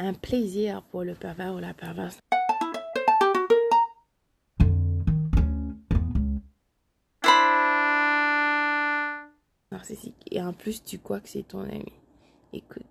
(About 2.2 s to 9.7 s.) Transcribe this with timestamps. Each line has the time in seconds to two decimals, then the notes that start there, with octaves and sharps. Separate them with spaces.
2.32 F#5
2.49 A5
2.61 E4
2.74 E5
2.95 C5
3.08 A5
3.21 G4
3.34 F#4
3.50 A#4
3.71 A#5
4.60 F2 D3
5.07 D#3
5.33 D2 C#4
5.91 E2 B3
6.15 C#2
7.24 D4 E4 C5 B5